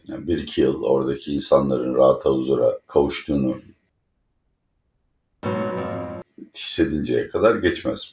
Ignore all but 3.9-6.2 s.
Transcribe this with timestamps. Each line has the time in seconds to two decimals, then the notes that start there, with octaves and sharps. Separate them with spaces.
5.43 G#2 B2 F#3
5.77 F2